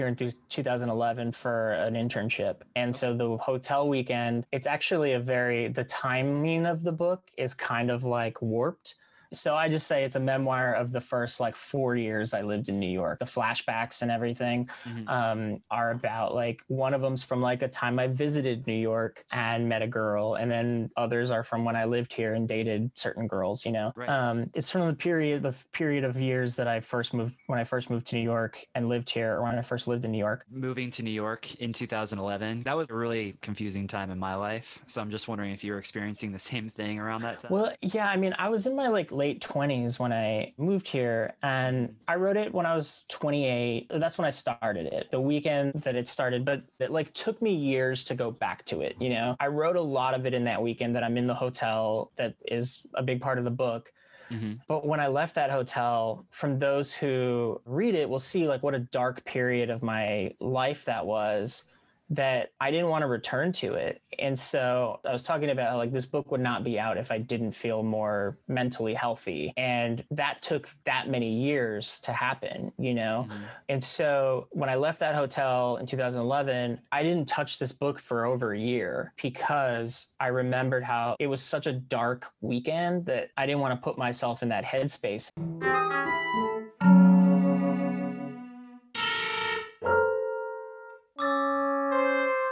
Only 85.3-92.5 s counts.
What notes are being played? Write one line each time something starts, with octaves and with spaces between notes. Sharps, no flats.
E3
C4 G4 G#4
D#6
C#4
E4 B5
A3 A4
C#3 F#3 B3 A5 F6
A4 A#4
A4 B4 C5 A#5 F6
C#4 D6 E6 A6
C5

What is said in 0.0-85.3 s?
here in 2011 for an internship. And so the hotel weekend, it's actually a very, the timing of the book is kind of like warped so I just say it's a memoir of the first like four years I lived in New York. The flashbacks and everything mm-hmm. um, are about like one of them's from like a time I visited New York and met a girl, and then others are from when I lived here and dated certain girls. You know, right. um, it's from the period the period of years that I first moved when I first moved to New York and lived here, or when I first lived in New York. Moving to New York in 2011, that was a really confusing time in my life. So I'm just wondering if you were experiencing the same thing around that time. Well, yeah, I mean, I was in my like late 20s when I moved here. And I wrote it when I was 28. That's when I started it, the weekend that it started. But it like took me years to go back to it. You know, I wrote a lot of it in that weekend that I'm in the hotel that is a big part of the book. Mm-hmm. But when I left that hotel, from those who read it will see like what a dark period of my life that was that I didn't want to return to it. And so I was talking about like this book would not be out if I didn't feel more mentally healthy. And that took that many years to happen, you know? Mm-hmm. And so when I left that hotel in 2011, I didn't touch this book for over a year because I remembered how it was such a dark weekend that I didn't want to put myself in that headspace